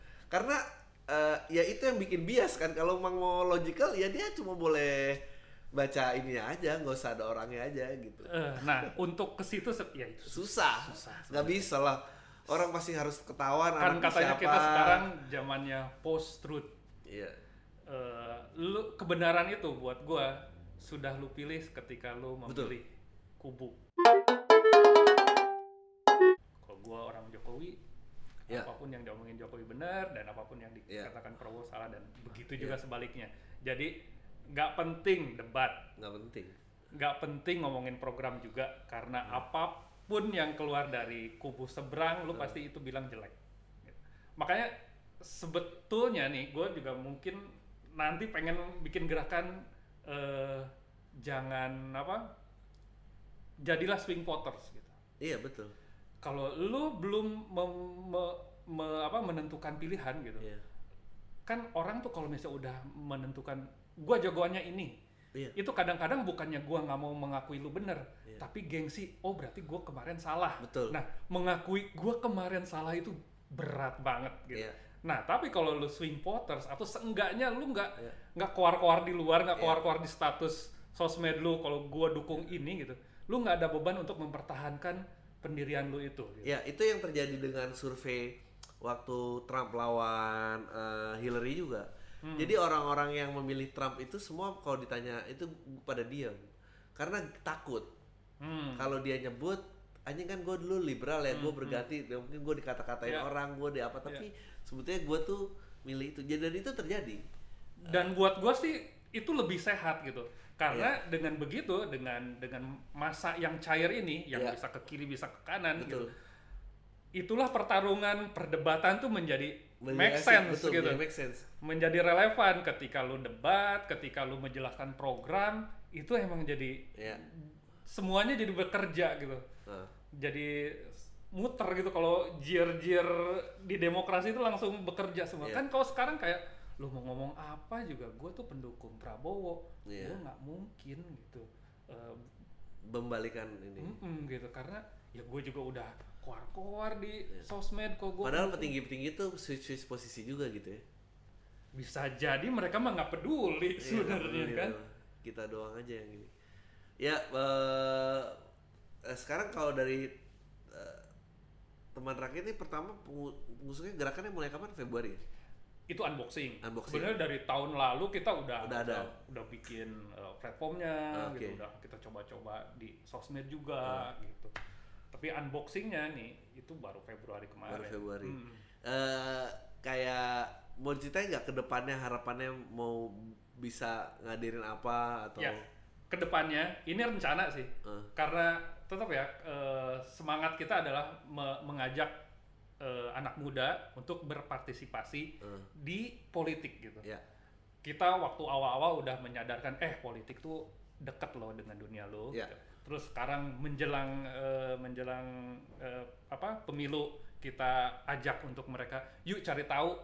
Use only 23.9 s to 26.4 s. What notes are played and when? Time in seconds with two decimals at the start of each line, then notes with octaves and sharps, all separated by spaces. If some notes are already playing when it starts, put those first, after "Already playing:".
23.98 F4
24.05 A#3
24.13 G4
24.28 B3
24.50 E4 A4
24.64 A4
24.73 F4 G#4
24.84 F4
24.95 E4
25.07 F#4
25.18 G4
25.27 G#4
25.37 G4
26.07 G#4
26.20 F#4